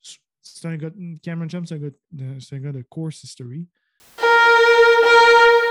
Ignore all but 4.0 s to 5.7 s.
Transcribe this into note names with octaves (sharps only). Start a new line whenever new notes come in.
A#4
A#4